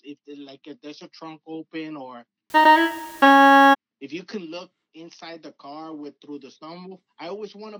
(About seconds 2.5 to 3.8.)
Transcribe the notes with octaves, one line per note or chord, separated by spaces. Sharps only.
D#4
D#4
E4
C#4